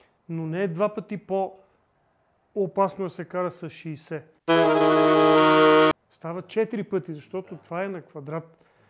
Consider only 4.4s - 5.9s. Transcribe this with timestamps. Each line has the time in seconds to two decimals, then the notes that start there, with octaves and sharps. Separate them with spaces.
4.49 E3
4.54 E4 G#4
4.64 D#3 A#4
4.74 E4 G#4
4.80 D#3
4.90 F#4
4.95 E4 G#4
5.06 F#4
5.15 E4 G#4
5.36 F#4 A#4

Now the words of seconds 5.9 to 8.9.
Става 4 пъти, защото това е на квадрат.